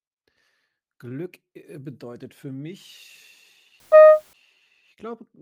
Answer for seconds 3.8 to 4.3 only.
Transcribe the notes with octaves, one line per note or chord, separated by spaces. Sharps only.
D#5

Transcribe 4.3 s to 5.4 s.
ich glaube,